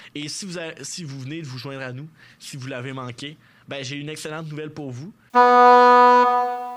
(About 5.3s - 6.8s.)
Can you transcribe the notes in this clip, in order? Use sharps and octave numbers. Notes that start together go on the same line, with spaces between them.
B3